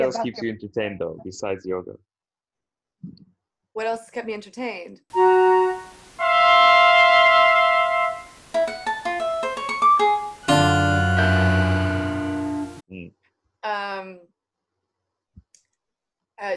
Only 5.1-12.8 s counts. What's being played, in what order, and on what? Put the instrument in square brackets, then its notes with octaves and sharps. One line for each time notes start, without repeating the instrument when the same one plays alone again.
[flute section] F#4 A#5
[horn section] E5 F5 C6
[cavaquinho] E4
F#5
A5
F4
E5
C5
C#5
C#6
D6
G#4
[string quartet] F#2 F#6 [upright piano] D3 D4 [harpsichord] F4
[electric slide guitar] D4 A#4 E5 [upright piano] G6